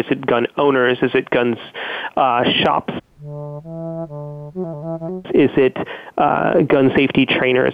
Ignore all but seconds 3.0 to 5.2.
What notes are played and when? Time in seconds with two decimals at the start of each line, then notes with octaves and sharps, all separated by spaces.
3.17 D3
3.63 E3
4.08 D3
4.54 F#3
4.63 E3
4.73 D3
4.82 E3
4.99 E3
5.08 F#3